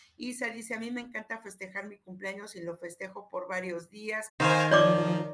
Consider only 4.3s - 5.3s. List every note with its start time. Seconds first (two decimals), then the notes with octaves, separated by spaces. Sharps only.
4.40 D#3 C5 F5 G#5
4.71 F3 C#5 D5 D6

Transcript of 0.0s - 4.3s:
Isa dice, a mí me encanta festejar mi cumpleaños y lo festejo por varios días.